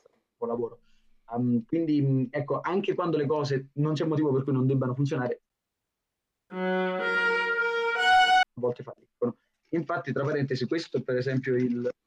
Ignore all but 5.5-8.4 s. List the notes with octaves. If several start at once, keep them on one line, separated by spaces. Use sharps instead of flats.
F#3
A#4
A#4
F#5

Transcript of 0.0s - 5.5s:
buon lavoro. Um, quindi ecco, anche quando le cose non c'è motivo per cui non debbano funzionare,